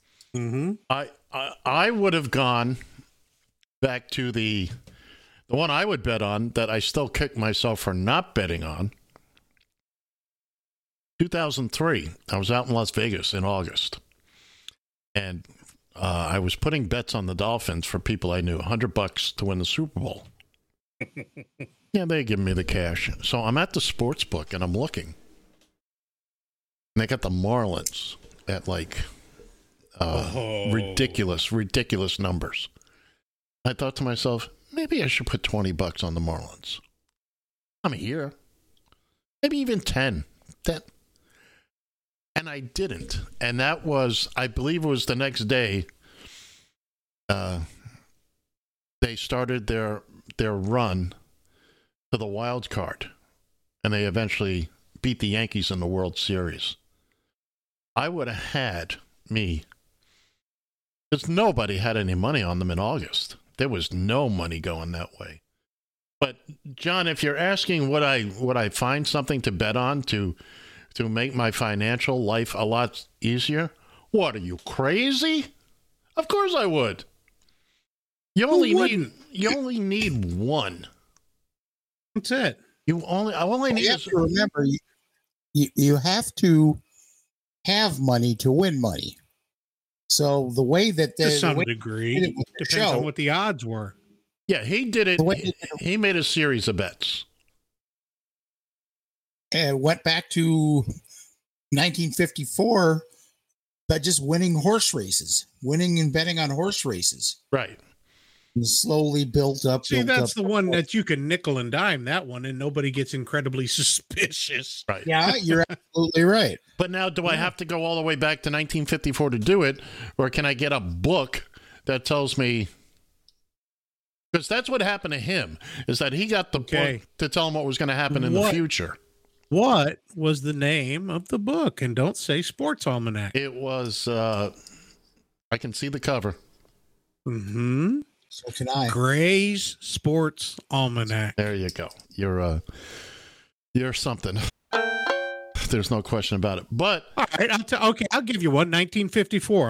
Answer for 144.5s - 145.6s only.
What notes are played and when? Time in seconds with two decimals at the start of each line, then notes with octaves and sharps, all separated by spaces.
144.73 A3 A#3 G5
145.06 F4 C#5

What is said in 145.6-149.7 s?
There's no question about it. But All right, I'll t- okay, I'll give you one. 1954.